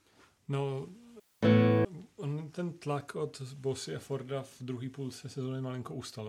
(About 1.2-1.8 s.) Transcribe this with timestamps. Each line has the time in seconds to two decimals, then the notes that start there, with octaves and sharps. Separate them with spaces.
1.42 A2 E3 B3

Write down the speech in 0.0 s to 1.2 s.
No,